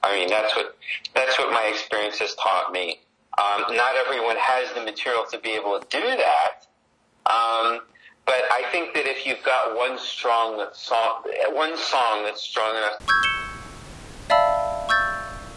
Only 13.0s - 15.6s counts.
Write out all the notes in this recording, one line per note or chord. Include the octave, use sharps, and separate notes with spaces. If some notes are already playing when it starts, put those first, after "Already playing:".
C#6 E6 G6 G#6
C#7 E7 G7
D5 E5 F5 A5 B5 E6
C#6 E6 G6 A6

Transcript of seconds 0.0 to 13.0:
I mean, that's what that's what my experience has taught me. Um, not everyone has the material to be able to do that. Um, but I think that if you've got one strong song, one song that's strong enough